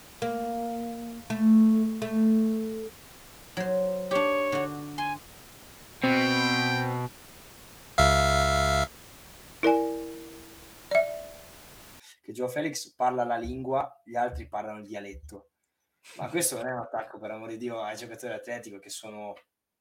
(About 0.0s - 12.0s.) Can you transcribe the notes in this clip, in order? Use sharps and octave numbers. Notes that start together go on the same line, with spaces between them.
A#3
A3
A3
F#3 C5
D4 G4 C#5
D3 F#4
G#5 C6
B2 C4 G5
C#2 E5 F5
E4 A#4 D5 G#5
D5 E5